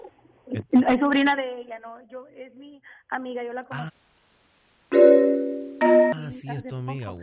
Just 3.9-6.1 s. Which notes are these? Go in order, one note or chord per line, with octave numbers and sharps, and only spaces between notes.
C#4 F4 G4 B4 C#5 D5
B3 F4 D#5 A#5 A#6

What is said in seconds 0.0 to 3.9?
Es sobrina de ella, ¿no? Yo, es mi amiga, yo la conocí.